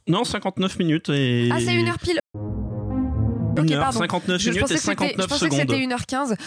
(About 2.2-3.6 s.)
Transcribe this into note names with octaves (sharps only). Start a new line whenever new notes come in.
G#2
B1
G#2
C4
D2
A2
A#3
E3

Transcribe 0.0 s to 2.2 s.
Non, 59 minutes et. Ah, c'est une heure pile.